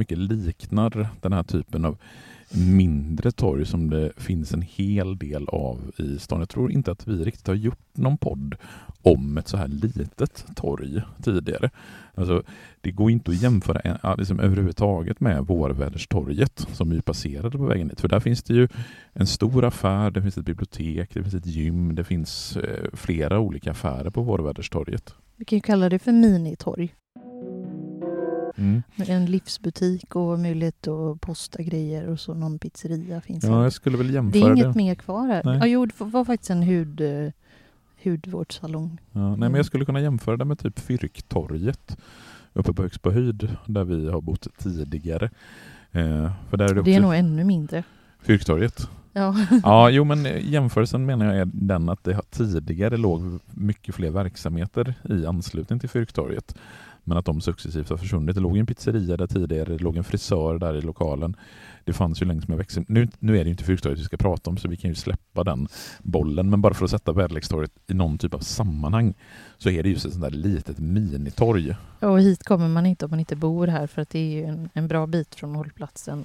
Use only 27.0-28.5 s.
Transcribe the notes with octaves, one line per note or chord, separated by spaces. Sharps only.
B3
F#3
D#3
E4 F4 C5
F#4 B4 E5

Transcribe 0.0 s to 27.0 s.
mycket liknar den här typen av mindre torg som det finns en hel del av i stan. Jag tror inte att vi riktigt har gjort någon podd om ett så här litet torg tidigare. Alltså, det går inte att jämföra en, liksom överhuvudtaget med Vårväderstorget som vi passerade på vägen dit. För där finns det ju en stor affär, det finns ett bibliotek, det finns ett gym, det finns eh, flera olika affärer på Vårväderstorget. Vi kan ju kalla det för minitorg.